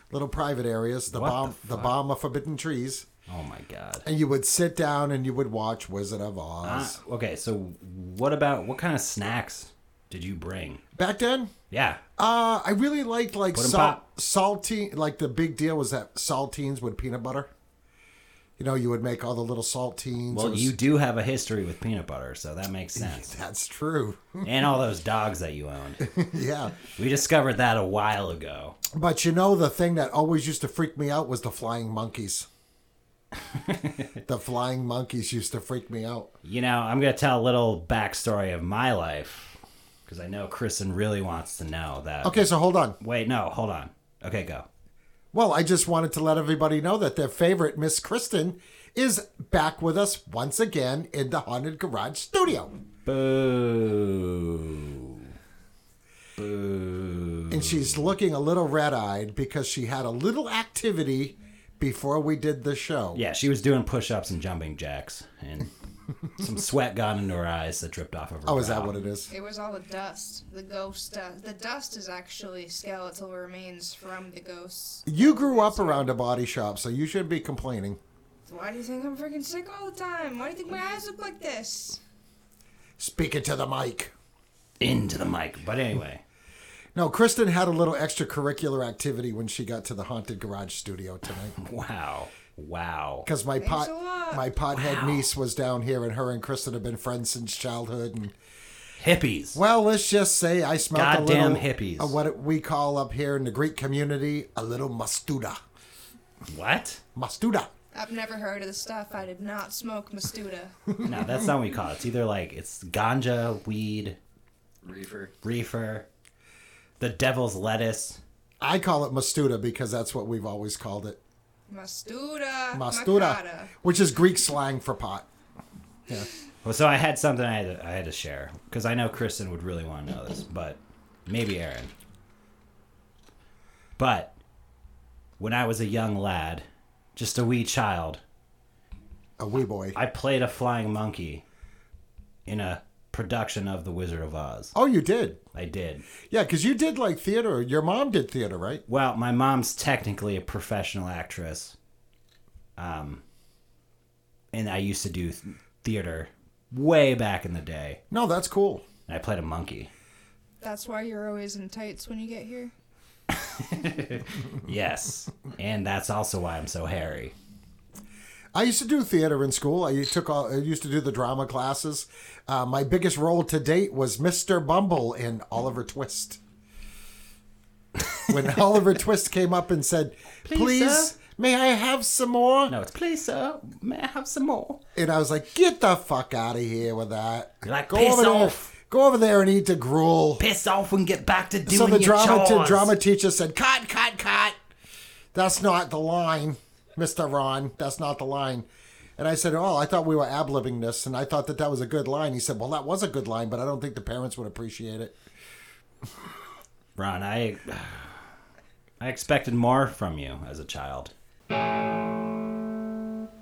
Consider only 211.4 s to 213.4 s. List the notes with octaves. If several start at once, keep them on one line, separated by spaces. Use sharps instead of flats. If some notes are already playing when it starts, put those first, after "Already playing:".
A3 G4 C#5 G#5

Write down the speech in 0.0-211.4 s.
little private areas, the What bomb the the, bomb of forbidden trees, Oh my god. and you would sit down and you would watch Wizard of Oz. Ah, okay, so what about what kind of snacks did you bring? Back then, Yeah. uh, I really liked like Puddin' salt, pop. saltine. Like the big deal was that saltines with peanut butter. You know, you would make all the little saltines. Well, was- you do have a history with peanut butter, so that makes sense. That's true. and all those dogs that you owned. yeah. We discovered that a while ago. But you know, the thing that always used to freak me out was the flying monkeys. the flying monkeys used to freak me out. You know, I'm going to tell a little backstory of my life because I know Kristen really wants to know that. Okay, so hold on. Wait, no, hold on. Okay, go. Well, I just wanted to let everybody know that their favorite Miss Kristen is back with us once again in the Haunted Garage studio. Boo. Boo. and she's looking a little red eyed because she had a little activity before we did the show. Yeah, she was doing push ups and jumping jacks, and some sweat got into her eyes that dripped off of her. Oh, is that what it is? It was all the dust, the ghost dust. The dust is actually skeletal remains from the ghosts. You grew up around a body shop, so you shouldn't be complaining. Why do you think I'm freaking sick all the time? Why do you think my eyes look like this? Speaking to the mic. Into the mic. But anyway, No, Kristen had a little extracurricular activity when she got to the haunted garage studio tonight. wow. Wow. Because my Thanks pot, my pothead Wow. niece was down here, and her and Kristen have been friends since childhood. And Hippies. well, let's just say I smelled a little hippies. of what we call up here in the Greek community a little mastuda. What? Mastuda. I've never heard of the stuff. I did not smoke Mastuda. No, that's not what we call it. It's either like it's ganja, weed, Reefer. reefer, the devil's lettuce. I call it mastuda because that's what we've always called it. Mastuda. Mastura, Macada. which is Greek slang for pot. Yeah. Well, so I had something I had to, I had to share because I know Kristen would really want to know this, but maybe Aaron. But when I was a young lad, just a wee child, A wee boy. I played a flying monkey in a production of The Wizard of Oz. oh, you did? I did. Yeah, because you did like theater. Your mom did theater, right? Well, my mom's technically a professional actress. Um, and I used to do theater way back in the day. No, that's cool. And I played a monkey. That's why you're always in tights when you get here. Yes. and that's also why I'm so hairy. I used to do theater in school. I took all, I used to do the drama classes. Uh, my biggest role to date was Mr. Bumble in Oliver Twist. when Oliver Twist came up and said, Please, "Please, may I have some more?" No, it's please, sir. May I have some more? And I was like, "Get the fuck out of here with that! You're like, go "Piss over there, off." go over there and eat the gruel." Piss off and get back to doing so the your drama chores. drama teacher said, "Cut, cut, cut." That's not the line, Mister Ron. That's not the line. And I said, "Oh, I thought we were ab libbing this, and I thought that that was a good line." He said, "Well, that was a good line, but I don't think the parents would appreciate it." Ron, I I expected more from you as a child.